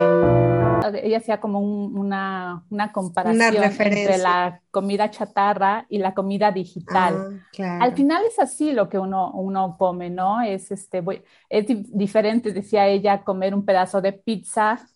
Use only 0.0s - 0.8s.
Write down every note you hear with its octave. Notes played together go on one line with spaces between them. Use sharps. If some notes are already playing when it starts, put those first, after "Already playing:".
Already playing: F3 B4 D5
B1
A2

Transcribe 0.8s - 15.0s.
Ella hacía como una, una, comparación entre la comida chatarra y la comida digital. Ah, Al final es así lo que uno, uno come, ¿no? Es, este, es diferente, decía ella, comer un pedazo de pizza